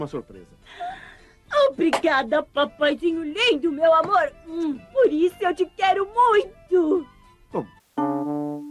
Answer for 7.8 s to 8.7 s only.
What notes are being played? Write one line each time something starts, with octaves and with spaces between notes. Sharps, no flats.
C#3 D4
D3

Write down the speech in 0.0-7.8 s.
uma surpresa. Obrigada, papaizinho lindo, meu amor. Hum, por isso eu te quero muito.